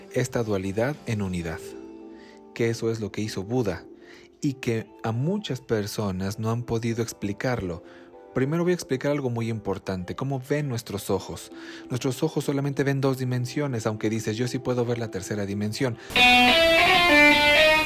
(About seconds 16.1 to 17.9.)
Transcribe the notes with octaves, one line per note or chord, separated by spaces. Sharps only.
B3
E4
F4
F#4
F4
D4
D4
D#4